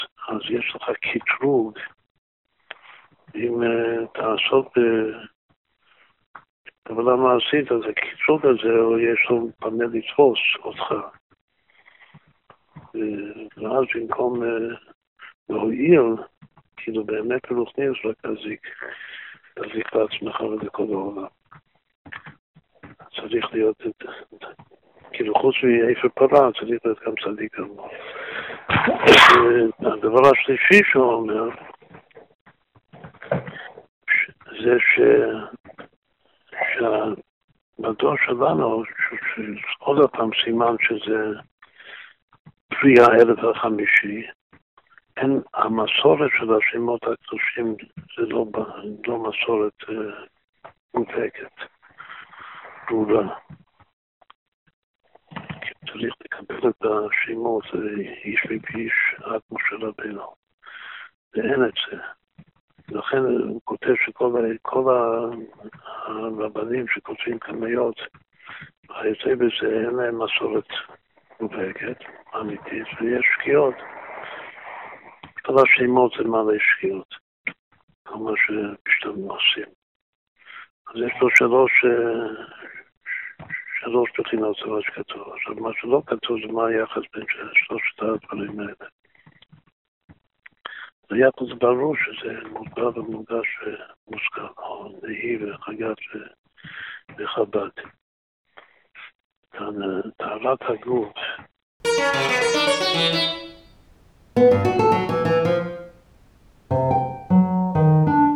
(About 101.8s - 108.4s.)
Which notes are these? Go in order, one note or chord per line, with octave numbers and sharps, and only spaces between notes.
A#4
C#4
C3
B3
A#4
D4
C#5
F#4
E3
E4
B3
G2
F#4
A4
F#3
E3
E3
F3
C3
G5
F#3
D#3
D4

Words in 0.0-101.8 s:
אז יש לך קטרוג. אם uh, תעסוק בקבלה מעשית, אז הקטרוג הזה, או יש לו פנה לתפוס אותך. ואז במקום להועיל, כאילו באמת ברוכניוס רק תזיק, תזיק לעצמך ולכל העולם. צריך להיות, כאילו חוץ מאיפה פרה, צריך להיות גם צדיק גמור. הדבר השלישי שהוא אומר, זה ש... שבדור שלנו, עוד פעם סימן שזה פרי האלף החמישי, אין, המסורת של השמות הקדושים זה לא, לא מסורת אה, מובהקת, ברורה. צריך לקבל את השמות, זה איש ואיש עד משה רבינו. ואין את זה. לכן הוא כותב שכל הרבנים שכותבים כמיות, היוצא בזה אין להם מסורת מובהקת, אמיתית, ויש שקיעות. כל השמות זה מלא שקיעות, כל מה שמשתלמים עושים. אז יש לו שלוש, שלוש בחינות מה שכתוב. עכשיו, מה שלא כתוב זה מה היחס בין שלושת הדברים האלה. היחס ברור שזה מוגדר ומוגש ומוזכר, או נהי וחגת וחב"ד. טהרת הגוף